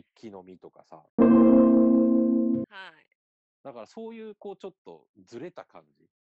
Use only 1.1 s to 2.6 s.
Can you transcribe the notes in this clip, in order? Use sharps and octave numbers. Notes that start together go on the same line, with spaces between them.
A#3 C4 E4 C5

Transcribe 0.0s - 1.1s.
一気飲みとかさ。